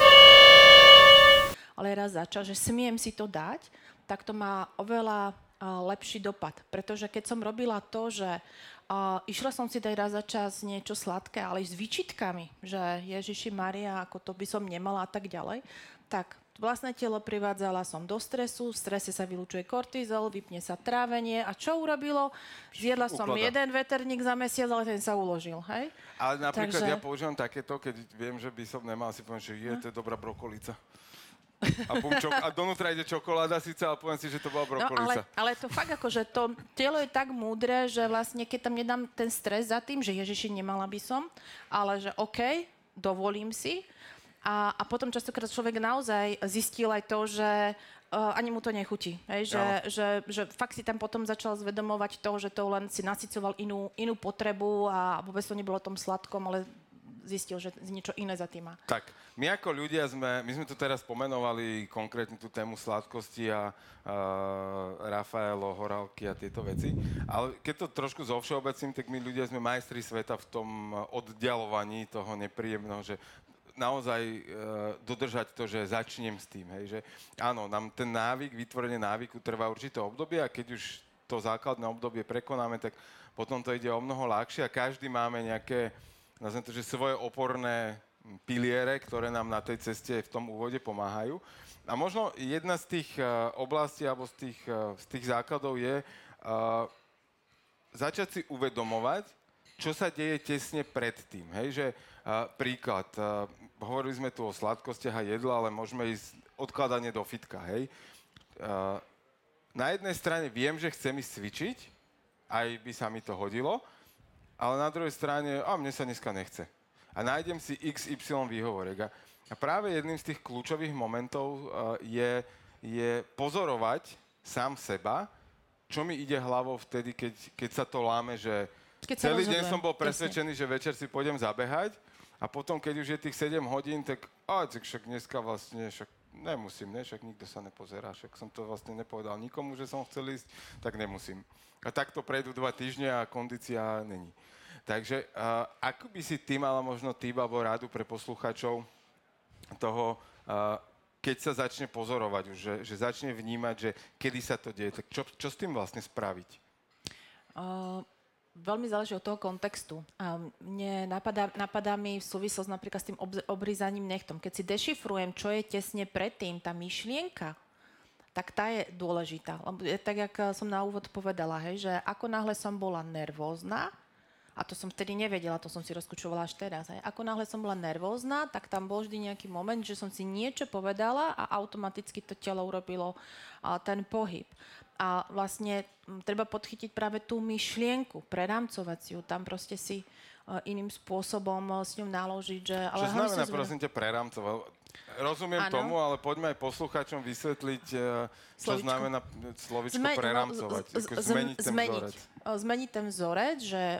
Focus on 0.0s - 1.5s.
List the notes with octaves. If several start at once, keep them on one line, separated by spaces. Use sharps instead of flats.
C#5 D5